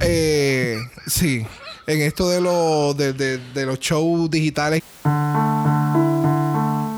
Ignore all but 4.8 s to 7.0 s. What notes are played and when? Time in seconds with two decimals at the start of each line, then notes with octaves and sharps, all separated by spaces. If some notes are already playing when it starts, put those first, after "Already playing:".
5.05 D3
5.34 A3
5.65 D3
5.95 E4
6.24 D3
6.54 A3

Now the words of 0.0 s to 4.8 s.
eh, sí. En esto de, los de, de- de los shows digitales